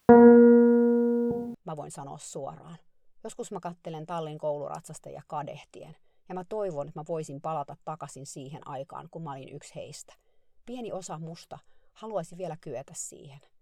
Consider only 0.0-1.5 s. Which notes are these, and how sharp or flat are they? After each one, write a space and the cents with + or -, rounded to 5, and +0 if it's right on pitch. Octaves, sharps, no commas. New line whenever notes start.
A#3 +30